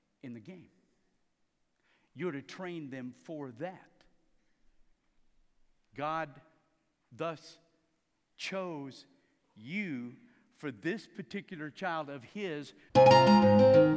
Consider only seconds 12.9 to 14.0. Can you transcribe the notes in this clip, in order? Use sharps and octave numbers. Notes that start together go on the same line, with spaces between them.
C3 G#5
G#5
F4 A#5
G#3 A#5
G#2
C4
D#3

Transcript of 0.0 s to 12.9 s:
in the game. You're to train them for that. God thus chose you for this particular child of His